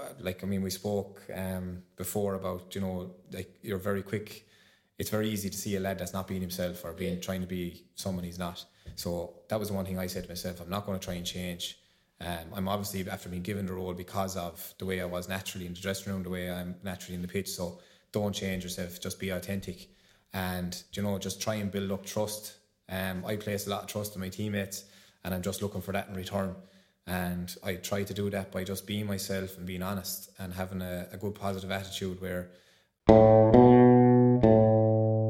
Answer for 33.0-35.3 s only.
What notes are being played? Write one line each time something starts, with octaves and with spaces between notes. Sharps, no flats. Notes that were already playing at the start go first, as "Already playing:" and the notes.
A2
B2
A2